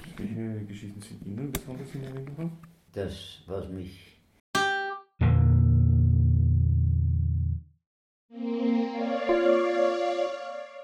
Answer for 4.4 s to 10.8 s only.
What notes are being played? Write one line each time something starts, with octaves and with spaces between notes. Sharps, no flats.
G4
E2 A#2 D3 A#3
A#3 C4
C#5 D5 F5
F4